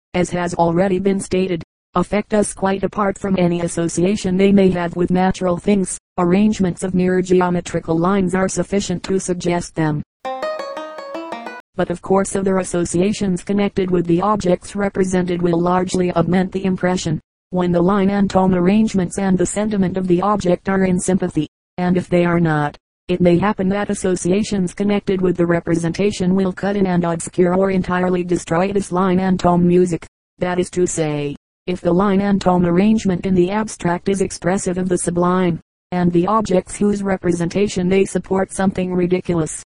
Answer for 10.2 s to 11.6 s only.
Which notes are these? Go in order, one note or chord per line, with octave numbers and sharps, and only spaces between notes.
C4
D#5
C#5
D#4
C#5
E4
A#3
B4